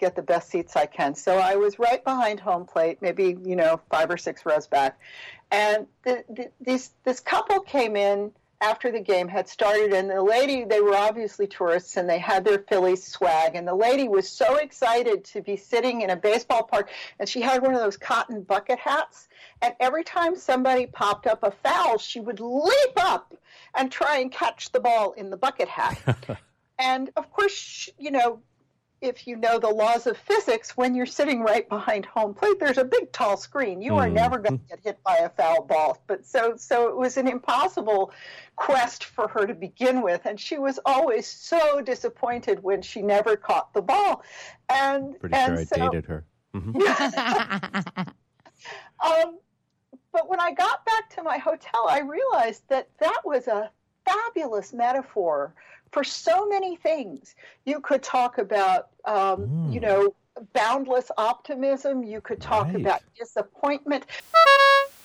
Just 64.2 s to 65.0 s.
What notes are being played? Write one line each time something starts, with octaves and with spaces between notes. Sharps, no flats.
E5
C#5
C#5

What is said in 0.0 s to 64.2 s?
get the best seats I can. So I was right behind home plate, maybe you know five or six rows back, and the, the, this this couple came in after the game had started, and the lady they were obviously tourists, and they had their Phillies swag, and the lady was so excited to be sitting in a baseball park, and she had one of those cotton bucket hats. And every time somebody popped up a foul, she would leap up and try and catch the ball in the bucket hat. and of course, you know, if you know the laws of physics, when you're sitting right behind home plate, there's a big tall screen. You are never going to get hit by a foul ball. But so so it was an impossible quest for her to begin with, and she was always so disappointed when she never caught the ball. And Pretty and sure I so, dated her. um, but when I got back to my hotel, I realized that that was a fabulous metaphor for so many things. You could talk about, um, you know, boundless optimism. You could talk Right. about disappointment.